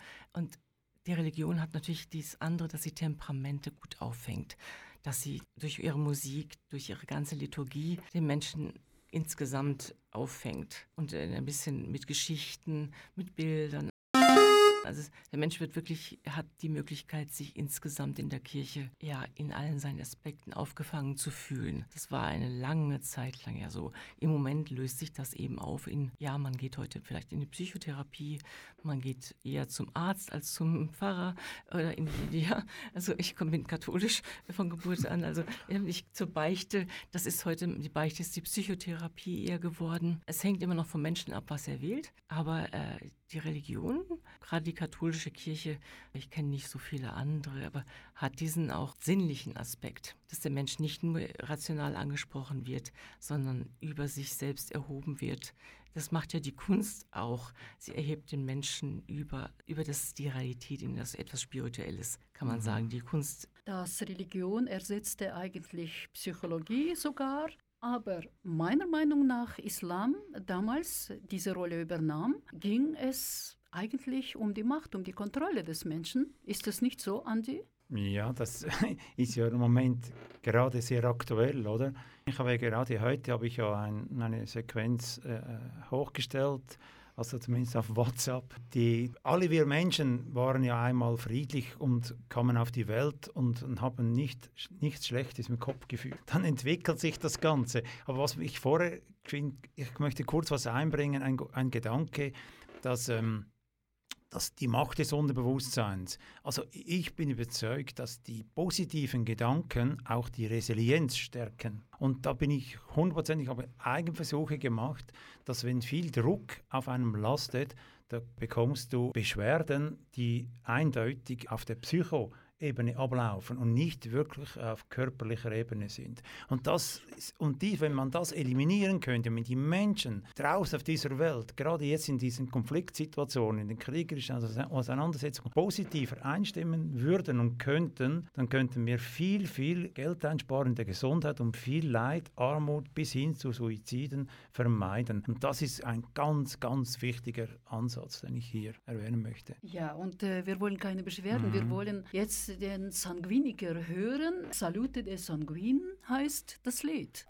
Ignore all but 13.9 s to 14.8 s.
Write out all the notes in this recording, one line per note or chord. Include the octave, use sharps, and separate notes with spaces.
C4
F5
C4
G#4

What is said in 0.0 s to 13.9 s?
Und die Religion hat natürlich dies andere, dass sie Temperamente gut auffängt, dass sie durch ihre Musik, durch ihre ganze Liturgie den Menschen insgesamt auffängt und äh, ein bisschen mit Geschichten, mit Bildern.